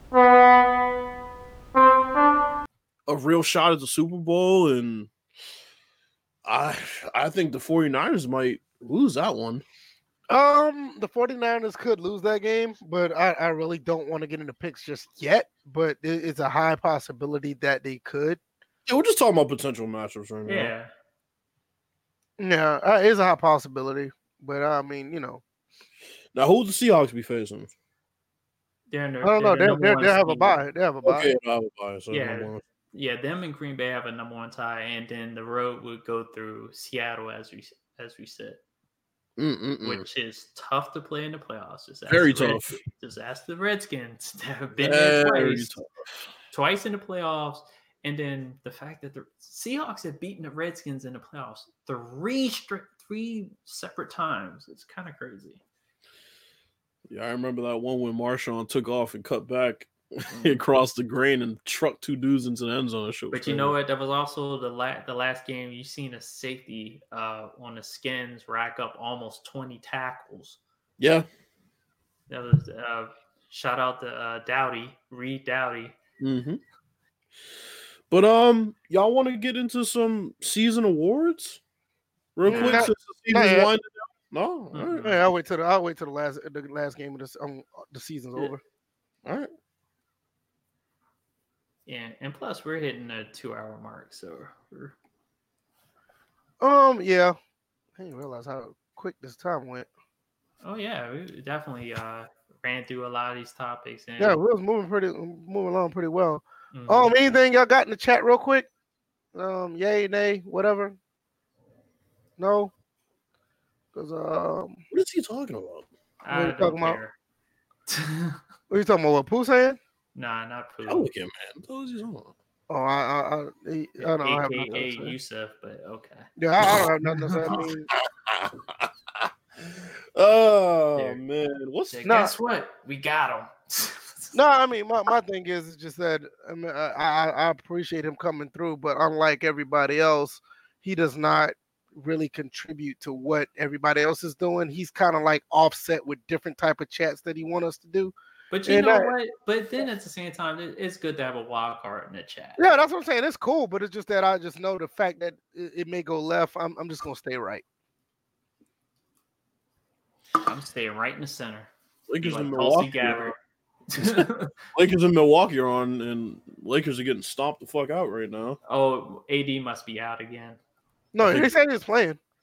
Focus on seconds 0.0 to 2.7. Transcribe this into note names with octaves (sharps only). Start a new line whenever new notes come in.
B3
C4
D4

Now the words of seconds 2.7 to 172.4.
a real shot at the Super Bowl, and I I think the 49ers might lose that one. Um, the 49ers could lose that game, but I, I really don't want to get into picks just yet. But it- it's a high possibility that they could. Yeah, we're just talking about potential matchups right now. Yeah. Yeah, uh, it's a high possibility. But I mean, you know, Now, who would the Seahawks be facing? They're in I don't know. they're They number they one they have a seed. buy. They have a buy. Okay, I would buy. So Yeah. Yeah, them and Green Bay have a number one tie, and then the road would go through Seattle as we as we said, Mm-mm-mm. which is tough to play in the playoffs. Just ask Very the Red- tough. just ask the Redskins that have been there twice, tough. twice in the playoffs, and then the fact that the Seahawks have beaten the Redskins in the playoffs three stri- three separate times. It's kind of crazy. Yeah, I remember that one when Marshawn took off and cut back across the grain and trucked two dudes into the end zone. That shit was But you know what? That was also the la- the last game. You seen a safety uh, on the Skins rack up almost twenty tackles. Yeah. That was uh, shout out to uh, Doughty Reed Doughty. hmm But um, y'all want to get into some season awards real Yeah. quick Not- since the season's winding down? No, all right. Yeah, I'll wait till the I'll wait till the last the last game of this um the season's Yeah. over. all right. Yeah, and plus we're hitting a two hour mark, so we're Um, yeah. I didn't realize how quick this time went. oh yeah, we definitely uh, ran through a lot of these topics. And Yeah, we was moving pretty moving along pretty well. Mhm. Um, anything y'all got in the chat real quick? Um, yay, nay, whatever. No, because um, What is he talking about? I what are you don't about? care. what are you talking about? What Pooh saying? nah, not Pooh. Pelican, man. What the hell is he talking? Oh, I, I, I, I don't have nothing AKA to say. Yusuf, but okay. Yeah, I, I don't have nothing to say. Oh There. man, what's So Nah. guess what? We got him. no, I mean, my, my thing is, is just that I, mean, I, I I appreciate him coming through, but unlike everybody else, he does not really contribute to what everybody else is doing. He's kind of like offset with different type of chats that he want us to do. But you And know I- what? But then at the same time, it- it's good to have a wild card in the chat. Yeah, that's what I'm saying. It's cool, but it's just that I just know the fact that it, it may go left. I'm, I'm just gonna stay right. I'm staying right in the center. Lakers Like in Milwaukee? Gabbard. Lakers in Milwaukee are on, and Lakers are getting stomped the fuck out right now. oh, AD must be out again. No, I think- they said he's playing.